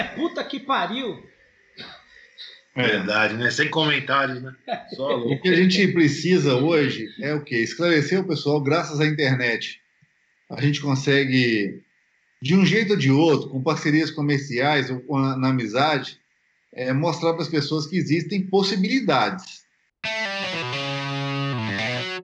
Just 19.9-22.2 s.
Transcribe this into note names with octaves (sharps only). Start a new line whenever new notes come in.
A3
G3
F#3
E3
B2
C#3
B2
A2
G2
A2
B2
F#3